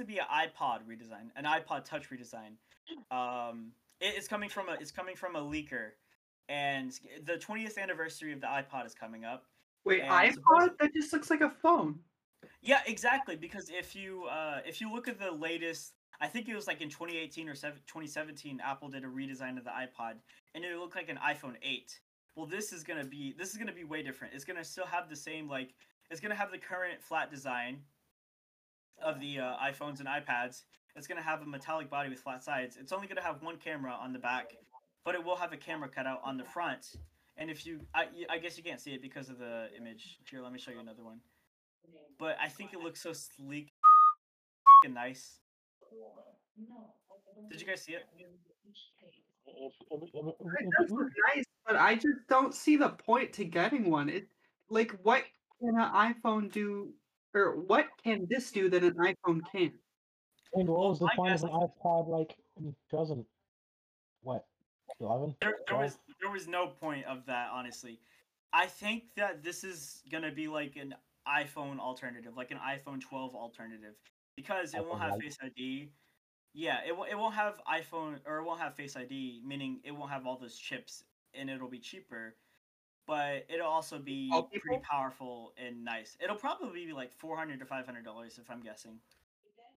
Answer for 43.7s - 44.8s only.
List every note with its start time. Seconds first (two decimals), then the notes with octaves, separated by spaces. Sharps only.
43.84 D#6
44.66 C#6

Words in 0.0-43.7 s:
be an iPod redesign, an iPod Touch redesign. Um, it's coming from a it's coming from a leaker, and the 20th anniversary of the iPod is coming up. Wait, iPod? supposedly- That just looks like a phone. Yeah, exactly. Because if you uh, if you look at the latest, I think it was like in 2018 or 2017, Apple did a redesign of the iPod, and it looked like an iPhone 8. Well, this is gonna be this is gonna be way different. It's gonna still have the same like it's gonna have the current flat design of the uh, iPhones and iPads. It's gonna have a metallic body with flat sides. It's only gonna have one camera on the back, but it will have a camera cutout on the front. And if you, I, I guess you can't see it because of the image. Here, let me show you another one but I think it looks so sleek